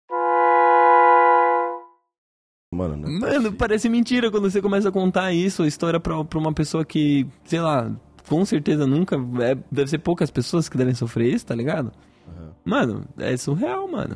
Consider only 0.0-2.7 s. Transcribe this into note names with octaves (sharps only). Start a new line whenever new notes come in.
F4 B4 G#5 B5